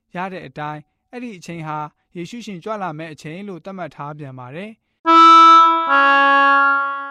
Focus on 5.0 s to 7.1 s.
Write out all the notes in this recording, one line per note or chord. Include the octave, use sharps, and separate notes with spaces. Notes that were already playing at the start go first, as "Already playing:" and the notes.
E4
C#4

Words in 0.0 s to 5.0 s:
ရတဲ့အတိုင်းအဲ့ဒီအချိန်ဟာယေရှုရှင်ကြွလာမယ့်အချိန်လို့သတ်မှတ်ထားပြန်ပါတယ်။